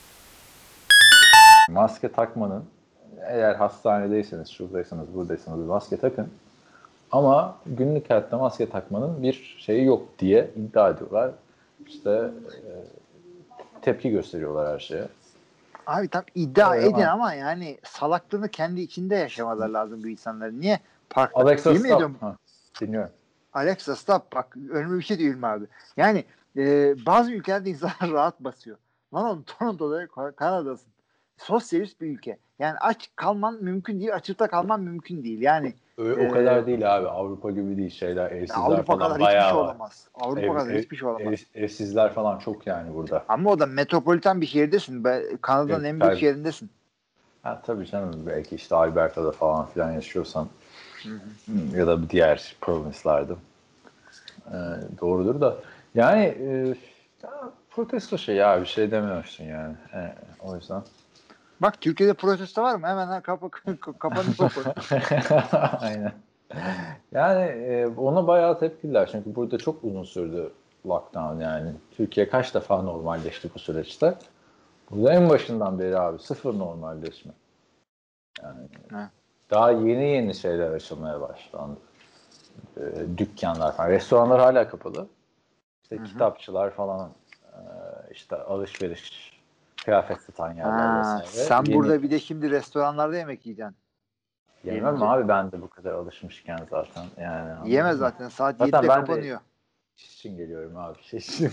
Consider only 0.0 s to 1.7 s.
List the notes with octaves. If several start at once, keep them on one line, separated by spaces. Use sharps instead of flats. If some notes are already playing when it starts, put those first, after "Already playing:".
G#6
A6
F#6
A#6
A5